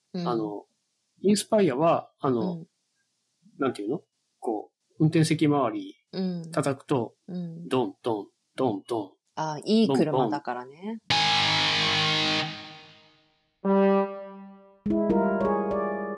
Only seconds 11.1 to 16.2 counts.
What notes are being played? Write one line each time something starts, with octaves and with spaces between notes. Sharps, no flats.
D#3 G#5
G3
G#3 E4
G3 E4 F4 A#4
G#4 C#5
D5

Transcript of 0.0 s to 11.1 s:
うん。あ、の、インスパイアは、あうの、ん。なんていうの？こう、運転席周りうん。叩くと、うん。ドン、ドン、ドン、ドン、あ、いい車だからね。